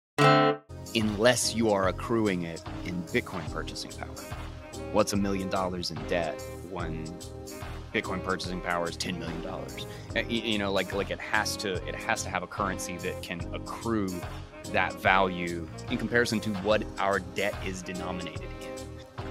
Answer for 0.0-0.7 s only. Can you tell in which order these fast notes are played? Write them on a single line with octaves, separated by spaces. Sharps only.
D3 A3 C4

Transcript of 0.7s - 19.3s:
unless you are accruing it in Bitcoin purchasing power. What's a million dollars in debt when Bitcoin purchasing power is ten million dollars? Uh, you know, like like it has to it has to have a currency that can accrue that value in comparison to what our debt is denominated in.